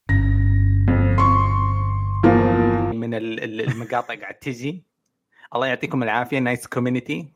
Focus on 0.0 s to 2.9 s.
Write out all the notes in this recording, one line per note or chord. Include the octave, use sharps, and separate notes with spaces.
G1 C#4 A#6
F2
C6 C#6
E2 F3 A#3